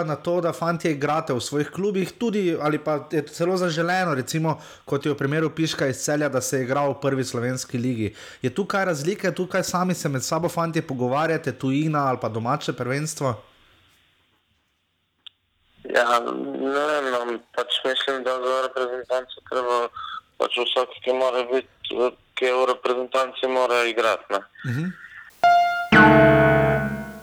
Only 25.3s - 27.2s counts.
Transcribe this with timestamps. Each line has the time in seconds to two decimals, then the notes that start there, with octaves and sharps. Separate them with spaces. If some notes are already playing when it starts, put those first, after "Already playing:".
25.44 F5
25.92 C#2 D#3 A3 F#6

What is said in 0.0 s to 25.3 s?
na to, da fanti igrate v svojih klubih, tudi ali pa je celo zaželeno, recimo kot je v primeru Piška iz celja, da se igra v prvi slovenski ligi. Je tukaj razlike, tukaj sami se med sabo fanti pogovarjate, tujina ali pa domače prvenstvo? Ja, ne vem, no, pač mislim, da za reprezentanco treba pač vsak, ki mora biti, ki je v reprezentanci, mora igrati. Uh Mhm. -huh.